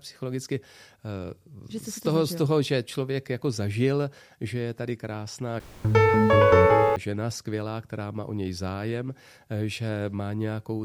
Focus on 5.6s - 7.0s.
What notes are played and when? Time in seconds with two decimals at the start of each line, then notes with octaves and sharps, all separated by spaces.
5.85 A2
5.95 G#2 A4
6.14 A2
6.30 G#2 C#5
6.41 B4
6.52 F#2 A4
6.70 A2 G#4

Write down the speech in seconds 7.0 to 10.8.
žena, skvělá, která má o něj zájem, že má nějakou